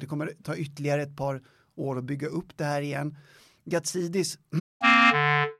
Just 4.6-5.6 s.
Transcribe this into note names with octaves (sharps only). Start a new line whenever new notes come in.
A#3 C4
D3